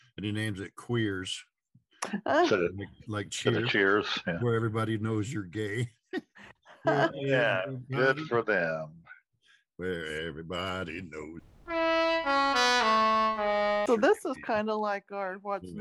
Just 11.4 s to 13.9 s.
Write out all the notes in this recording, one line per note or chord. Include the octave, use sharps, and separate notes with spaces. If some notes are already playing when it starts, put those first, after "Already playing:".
E4
C#4
B3
A3
G#3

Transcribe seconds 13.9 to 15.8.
So you're this is kind of like our what's Yeah.